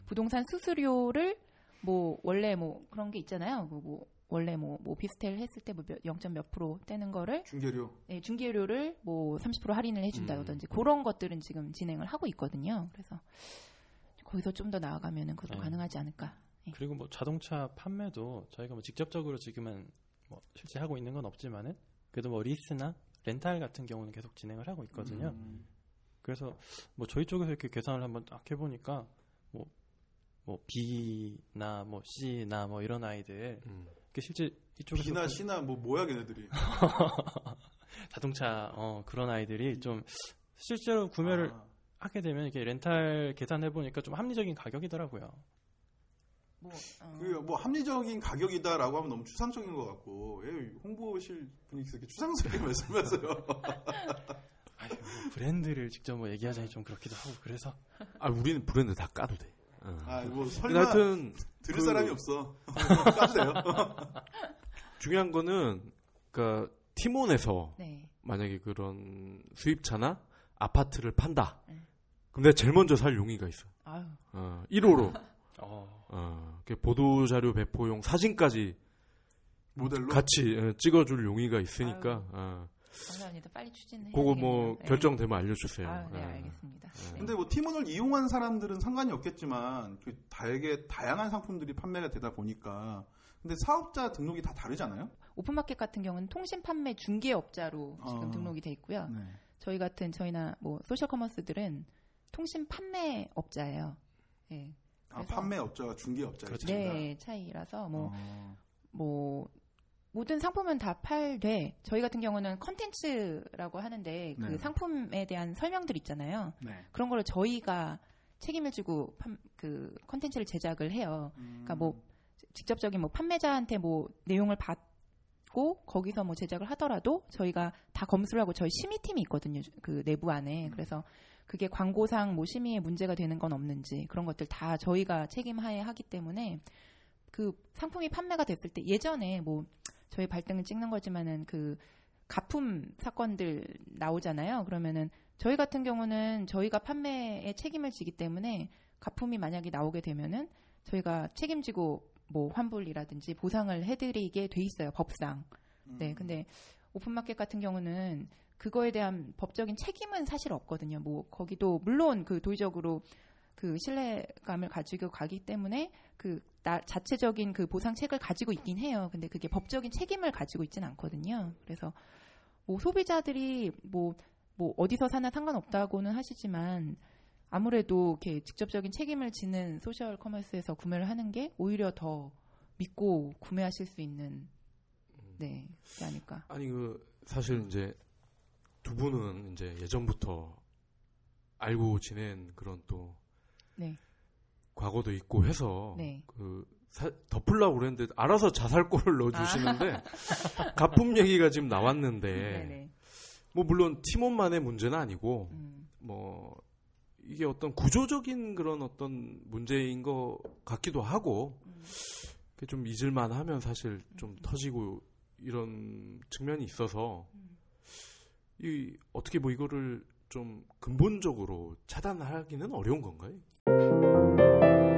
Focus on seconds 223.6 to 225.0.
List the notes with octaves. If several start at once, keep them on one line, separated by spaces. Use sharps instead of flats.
C3 A#4 C5
E3
A#4 C5
F2
C3 C5 D5
E3 D5 E5